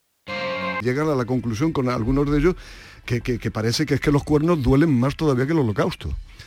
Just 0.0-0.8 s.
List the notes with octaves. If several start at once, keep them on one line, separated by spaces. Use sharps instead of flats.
G2 A#3 C5
F#2
C5